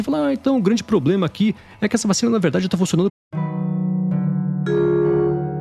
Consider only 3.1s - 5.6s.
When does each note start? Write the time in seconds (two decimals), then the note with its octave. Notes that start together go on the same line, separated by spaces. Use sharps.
3.32 D#3 F#3 B4
4.11 D3
4.66 F4 G#4
5.03 D#2 C#4 F#5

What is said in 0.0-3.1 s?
Falou: Ah, então o grande problema aqui é que essa vacina, na verdade, está funcionando